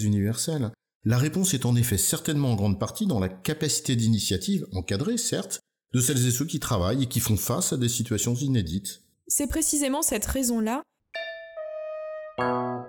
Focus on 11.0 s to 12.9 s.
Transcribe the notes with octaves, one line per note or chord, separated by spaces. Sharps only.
E5 A6 D7
D#5
B2 B4 E5 G#6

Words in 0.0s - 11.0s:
universelles. La réponse est en effet certainement en grande partie dans la capacité d'initiative, encadrée certes, de celles et ceux qui travaillent et qui font face à des situations inédites. C'est précisément cette raison-là